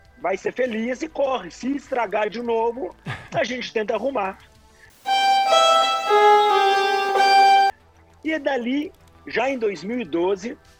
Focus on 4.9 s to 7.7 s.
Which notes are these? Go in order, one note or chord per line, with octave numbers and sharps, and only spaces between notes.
G5
E5
G#4
G4
G5